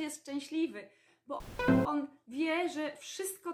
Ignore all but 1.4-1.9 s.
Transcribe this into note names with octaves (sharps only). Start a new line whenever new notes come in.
B4
A2 F#3 A3 C4 C5